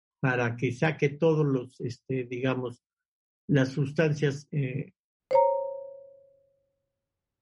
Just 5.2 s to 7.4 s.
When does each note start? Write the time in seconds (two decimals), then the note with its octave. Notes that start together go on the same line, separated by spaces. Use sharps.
5.31 C5 C#5 A#5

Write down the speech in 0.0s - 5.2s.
para que saque todos los, este, digamos, las sustancias eh,